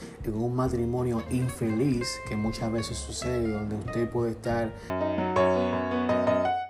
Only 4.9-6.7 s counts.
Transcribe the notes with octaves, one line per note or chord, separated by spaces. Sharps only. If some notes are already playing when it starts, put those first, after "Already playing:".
Already playing: F#2
D#4
F#3
F#2 C#5
B3
F#2
B3
F#2 D#5
F#2 D#5
F#5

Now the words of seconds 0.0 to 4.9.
en un matrimonio infeliz que muchas veces sucede, donde usted puede estar